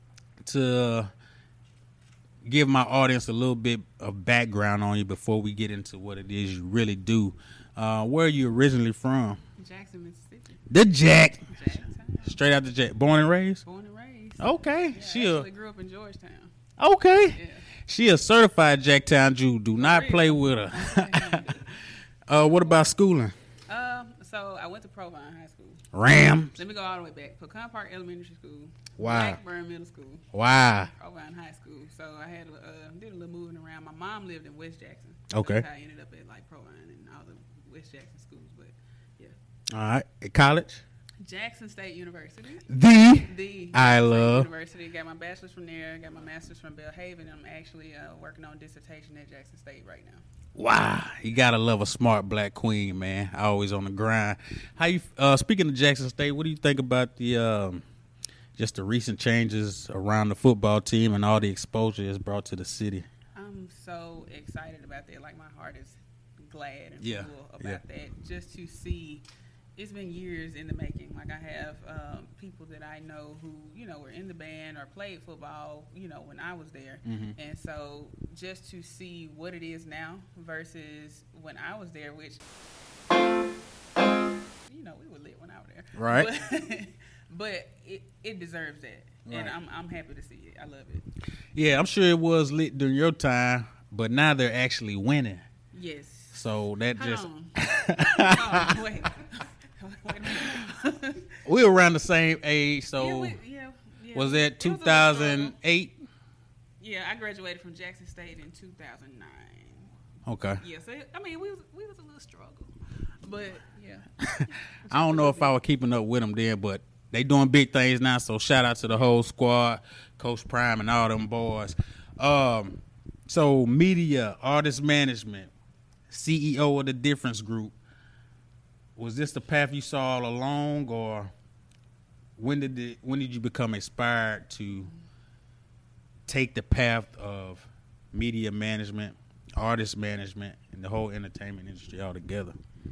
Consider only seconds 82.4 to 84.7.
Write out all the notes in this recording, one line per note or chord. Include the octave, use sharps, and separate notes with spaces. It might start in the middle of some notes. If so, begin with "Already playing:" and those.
A3 C4 F4
G#3 C4 F4